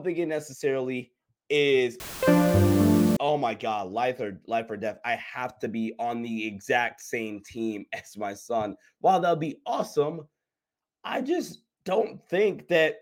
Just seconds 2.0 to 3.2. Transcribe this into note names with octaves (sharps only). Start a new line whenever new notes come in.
C5
F3 D4 D5
G2
A3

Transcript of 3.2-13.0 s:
Oh my God, life or life or death. I have to be on the exact same team as my son. While that'll be awesome, I just don't think that